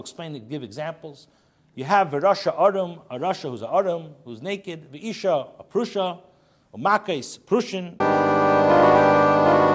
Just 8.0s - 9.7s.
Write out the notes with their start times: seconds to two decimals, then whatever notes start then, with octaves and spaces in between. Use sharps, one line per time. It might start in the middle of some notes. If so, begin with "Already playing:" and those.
Already playing: G#2 D#3 G3 B3 D4 G4
8.69 F4
8.82 F#4
8.95 G4
9.46 F4
9.52 F#4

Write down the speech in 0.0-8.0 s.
explain and give examples. You have a Rasha Adam, a Rasha who's a Adam, who's naked, Isha, a Prusha, Makais Prussian.